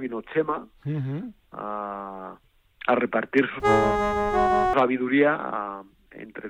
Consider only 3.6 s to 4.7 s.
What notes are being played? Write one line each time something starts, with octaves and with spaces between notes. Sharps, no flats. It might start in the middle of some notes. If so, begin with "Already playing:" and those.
A2 G#4
G#3
G#3
G#3
G#3 F#4
G#3